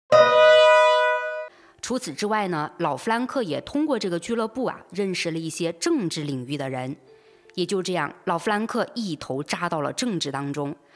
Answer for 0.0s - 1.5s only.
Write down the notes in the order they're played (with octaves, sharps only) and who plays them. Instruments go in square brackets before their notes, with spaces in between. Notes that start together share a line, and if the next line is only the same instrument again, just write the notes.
[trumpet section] B4 [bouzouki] D#5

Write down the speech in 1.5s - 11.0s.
除此之外呢，老弗兰克也通过这个俱乐部啊，认识了一些政治领域的人。也就这样，老弗兰克一头扎到了政治当中，